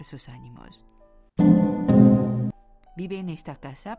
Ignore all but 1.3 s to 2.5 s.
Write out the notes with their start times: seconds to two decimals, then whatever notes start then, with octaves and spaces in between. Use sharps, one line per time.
1.39 F3 G#3 B3 D4
1.88 B2 G#3 C4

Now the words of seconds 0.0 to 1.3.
sus ánimos.